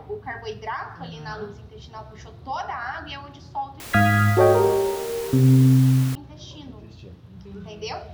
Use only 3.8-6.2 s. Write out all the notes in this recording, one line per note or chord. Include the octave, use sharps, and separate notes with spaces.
G#2 F5 D#6 F6 G#6 B6
F#4 A4 C#5 D#5 G5
G4 A#4
C3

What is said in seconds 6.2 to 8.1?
Intestino. Entendeu?